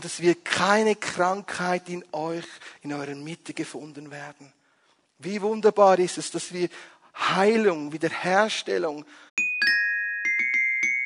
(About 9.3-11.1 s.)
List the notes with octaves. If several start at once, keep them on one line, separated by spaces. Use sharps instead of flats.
D#7
G#6
A#6
C7
C#7
C7
C#7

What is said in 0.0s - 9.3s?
es wird keine Krankheit in euch, in eurer Mitte gefunden werden. Wie wunderbar ist es, dass wir Heilung, Wiederherstellung